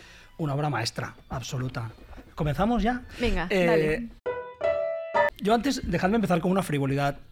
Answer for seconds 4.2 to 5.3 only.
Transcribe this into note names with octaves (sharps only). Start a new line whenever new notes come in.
B4
D5 E5
D5 E5 A#5 D#6 A6 B6